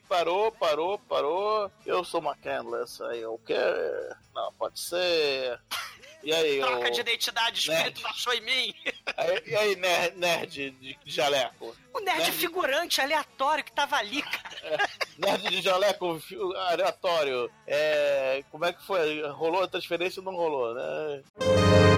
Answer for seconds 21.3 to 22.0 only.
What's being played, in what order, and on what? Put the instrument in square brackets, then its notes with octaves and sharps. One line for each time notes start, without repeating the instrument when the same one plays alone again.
[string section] G1 F2 D3 G#3 [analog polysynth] C5
[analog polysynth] D#5
D#5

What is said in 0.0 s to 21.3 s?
Parou, parou, parou. Eu sou McCandless. Aí eu quero. Não, pode ser. E aí, Troca o- de identidade, o espírito baixou em mim. Aí, e aí, nerd, nerd de jaleco? O nerd Nerd. figurante aleatório que tava ali, cara. Nerd de jaleco aleatório. É, como é que foi? Rolou a transferência ou não rolou, né?